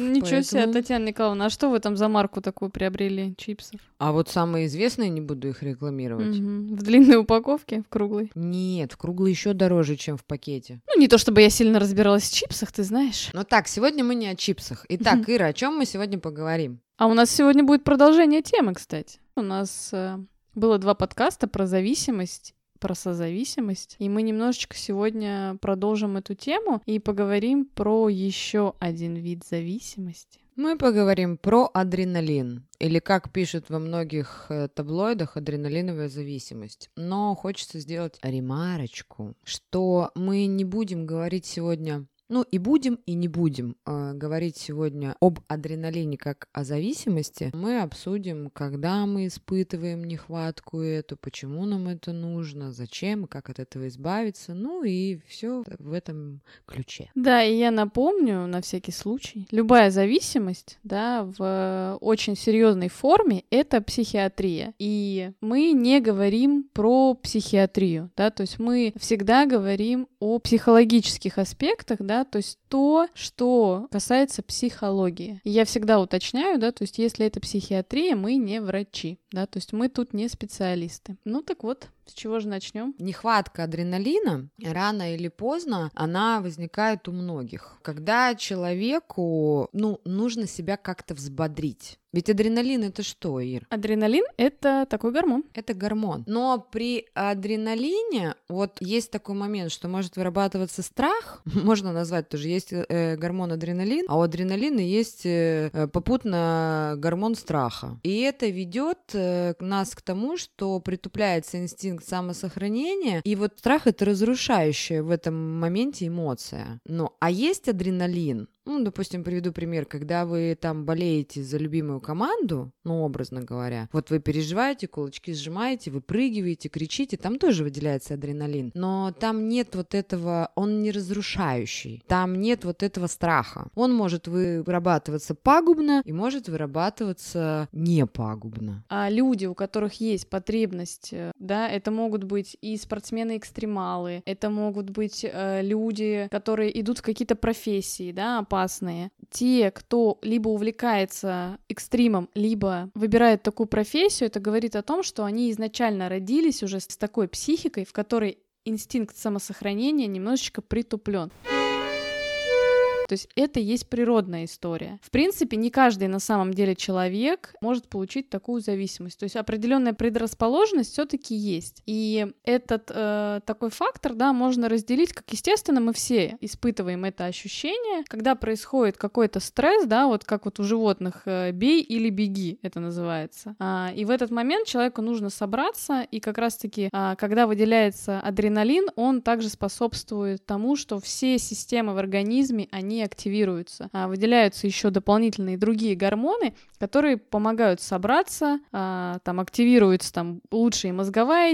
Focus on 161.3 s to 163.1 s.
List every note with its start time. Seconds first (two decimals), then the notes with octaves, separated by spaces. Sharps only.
161.46 C#4 G#4 B4
161.85 D5
162.46 B4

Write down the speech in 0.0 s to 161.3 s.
Ничего себе, поэтому- Татьяна Николаевна, а что вы там за марку такую приобрели чипсов? А вот самые известные, не буду их рекламировать. Мгм. В длинной упаковке, в круглой? Нет, в круглый еще дороже, чем в пакете. Ну, не то чтобы я сильно разбиралась в чипсах, ты знаешь. Но так, сегодня мы не о чипсах. Итак, Ира, о чем мы сегодня поговорим? А у нас сегодня будет продолжение темы, кстати. У нас э, было два подкаста про зависимость про созависимость. И мы немножечко сегодня продолжим эту тему и поговорим про еще один вид зависимости. Мы поговорим про адреналин, или как пишут во многих э, таблоидах, адреналиновая зависимость. Но хочется сделать ремарочку, что мы не будем говорить сегодня Ну и будем, и не будем э, говорить сегодня об адреналине как о зависимости. Мы обсудим, когда мы испытываем нехватку эту, почему нам это нужно, зачем, как от этого избавиться, ну и все в этом ключе. Да, и я напомню на всякий случай, любая зависимость, да, в очень серьезной форме это психиатрия. И мы не говорим про психиатрию, да, то есть мы всегда говорим о психологических аспектах, да, то есть то, что касается психологии. Я всегда уточняю, да, то есть если это психиатрия, мы не врачи, да, то есть мы тут не специалисты. Ну так вот, с чего же начнем? Нехватка адреналина рано или поздно она возникает у многих, когда человеку ну нужно себя как-то взбодрить. Ведь адреналин это что, Ир? Адреналин это такой гормон. Это гормон. Но при адреналине вот есть такой момент, что может вырабатываться страх, можно назвать тоже, есть э, гормон адреналин, а у адреналина есть э, попутно гормон страха. И это ведет э, нас к тому, что притупляется инстинкт самосохранения, и вот страх это разрушающая в этом моменте эмоция. Ну, а есть адреналин, ну, допустим, приведу пример, когда вы там болеете за любимую команду, ну, образно говоря, вот вы переживаете, кулачки сжимаете, выпрыгиваете, кричите, там тоже выделяется адреналин, но там нет вот этого, он не разрушающий, там нет вот этого страха. Он может вырабатываться пагубно и может вырабатываться не пагубно. А люди, у которых есть потребность, э, да, это могут быть и спортсмены-экстремалы, это могут быть э, люди, которые идут в какие-то профессии, да, опасные. Те, кто либо увлекается экстримом, либо выбирает такую профессию, это говорит о том, что они изначально родились уже с такой психикой, в которой инстинкт самосохранения немножечко притуплен.